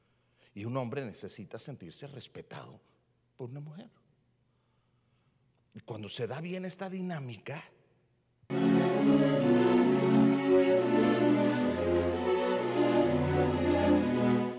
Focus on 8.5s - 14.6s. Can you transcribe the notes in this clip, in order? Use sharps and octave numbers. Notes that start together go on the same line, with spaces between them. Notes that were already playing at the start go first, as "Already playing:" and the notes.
Already playing: C#3 F3 A3 C#4 F#4
D3 G#3 C#4 G#4
B2 F#3 B3 F4 A4
C#3 F#3 A3 C#4
F#3 C#4 F#4
B2 A3 D4 F4 A4
B2 G#3 B3 D4
F2 F3 G#3
F#3 B3 F#4 A4
B2 G#3 D4 F4 G#4
F2 D3 F#3 B3
F2 F3 G#3 D4 G#4
B2 G#3 B3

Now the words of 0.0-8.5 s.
Y un hombre necesita sentirse respetado por una mujer. Y cuando se da bien esta dinámica,